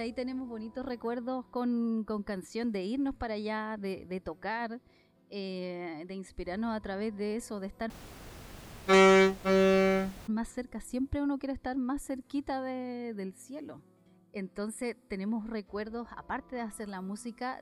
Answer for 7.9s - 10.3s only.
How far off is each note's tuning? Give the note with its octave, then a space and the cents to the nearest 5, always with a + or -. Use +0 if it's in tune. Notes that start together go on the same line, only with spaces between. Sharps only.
G3 -40
G3 -40